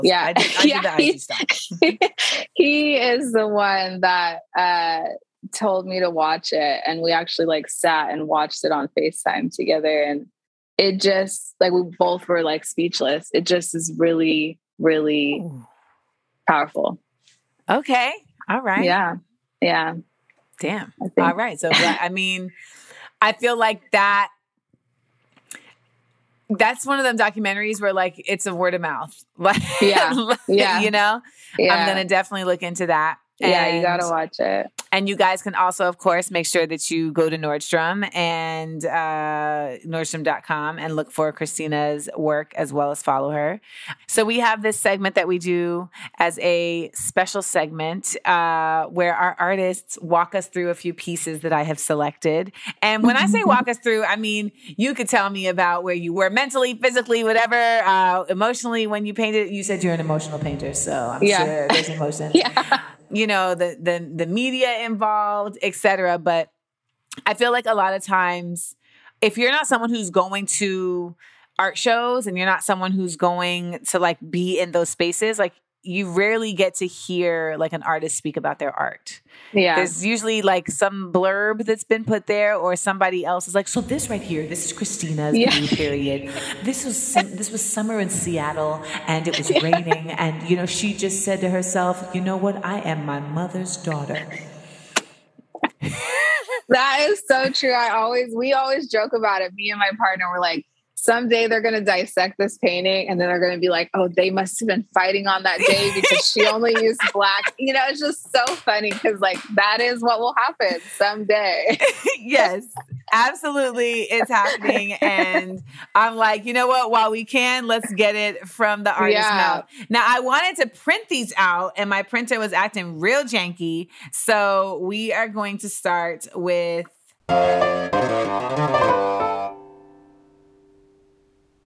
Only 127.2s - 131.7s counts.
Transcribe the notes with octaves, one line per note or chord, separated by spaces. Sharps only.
F2 F5
F5
D5
G2 C5
B2
A2
G2
B2
C3
D3
C3
D5
B2
A2 C5
G2 B4
A4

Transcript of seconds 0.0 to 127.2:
Yeah. I did, I did the IG he is the one that uh told me to watch it and we actually like sat and watched it on FaceTime together and it just like we both were like speechless. It just is really, really Ooh. powerful. Okay. All right. Yeah. Yeah. Damn. All right. So I mean, I feel like that that's one of them documentaries where like it's a word of mouth. Like Yeah. Yeah. you know? yeah. I'm gonna definitely look into that. Yeah, you gotta watch it. And you guys can also, of course, make sure that you go to Nordstrom and uh, Nordstrom.com and look for Cristina's work as well as follow her. So we have this segment that we do as a special segment uh, where our artists walk us through a few pieces that I have selected. And when I say walk us through, I mean you could tell me about where you were mentally, physically, whatever, uh, emotionally when you painted. You said you're an emotional painter, so I'm Yeah. sure there's emotion Yeah. You know the the the media involved etc but i feel like a lot of times if you're not someone who's going to art shows and you're not someone who's going to like be in those spaces like you rarely get to hear like an artist speak about their art Yeah. there's usually like some blurb that's been put there or somebody else is like so this right here this is Cristina's Yeah. period this was this was summer in seattle and it was raining and you know she just said to herself you know what i am my mother's daughter That is so true. I always, we always joke about it. Me and my partner were like, someday they're going to dissect this painting and then they're going to be like, oh, they must have been fighting on that day because she only used black. You know, it's just so funny because, like, that is what will happen someday. yes absolutely it's happening and i'm like you know what while we can let's get it from the artist's Yeah. mouth now i wanted to print these out and my printer was acting real janky so we are going to start with